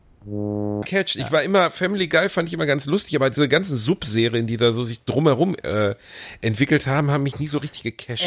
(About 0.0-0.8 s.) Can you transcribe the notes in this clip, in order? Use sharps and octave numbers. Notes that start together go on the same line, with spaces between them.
G#2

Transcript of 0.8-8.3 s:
gecatcht. Ich war immer, Family Guy fand ich immer ganz lustig, aber diese ganzen Subserien, die da so sich drumherum äh, entwickelt haben, haben mich nie so richtig gecatcht.